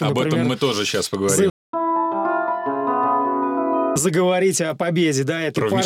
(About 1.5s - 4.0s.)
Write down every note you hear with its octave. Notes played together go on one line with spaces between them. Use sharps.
E4
A5
G3
F4
B5
C#3
B3
C#3
F#4
B4
E4
D#5